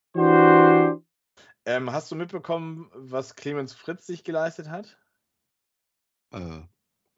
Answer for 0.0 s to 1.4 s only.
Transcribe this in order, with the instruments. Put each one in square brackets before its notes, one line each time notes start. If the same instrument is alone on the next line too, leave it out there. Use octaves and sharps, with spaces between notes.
[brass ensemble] E3 D4 F#4 G4 C5